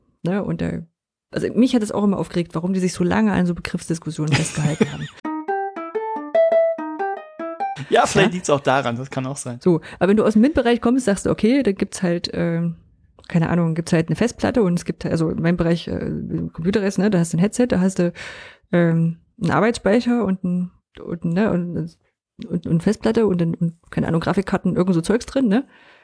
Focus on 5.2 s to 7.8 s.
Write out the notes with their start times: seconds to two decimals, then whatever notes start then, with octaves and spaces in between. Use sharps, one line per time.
5.25 D#4
5.48 G4
5.76 E4
5.95 A4
6.16 D4
6.35 E5
6.52 E5
6.78 D#4
6.99 G4
7.17 D#5
7.39 E4
7.60 G5